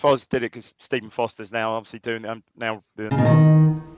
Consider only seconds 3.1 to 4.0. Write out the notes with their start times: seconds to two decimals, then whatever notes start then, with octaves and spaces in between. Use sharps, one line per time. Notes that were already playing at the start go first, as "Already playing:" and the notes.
3.11 C#3
3.18 B2
3.25 D#3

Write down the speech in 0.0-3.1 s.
Foz did it because Stephen Foster's now obviously doing. Um, now